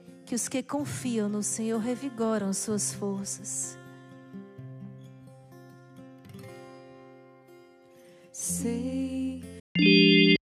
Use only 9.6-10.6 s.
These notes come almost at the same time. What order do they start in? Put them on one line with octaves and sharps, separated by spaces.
F3 D4 G#3 G4